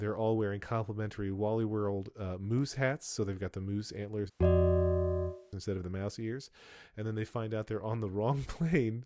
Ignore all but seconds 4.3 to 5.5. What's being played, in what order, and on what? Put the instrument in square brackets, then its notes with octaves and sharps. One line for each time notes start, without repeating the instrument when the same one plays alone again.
[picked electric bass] F2 [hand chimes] F#4 D5 D#5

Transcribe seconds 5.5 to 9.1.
instead of the mouse ears. And then they find out they're on the wrong plane.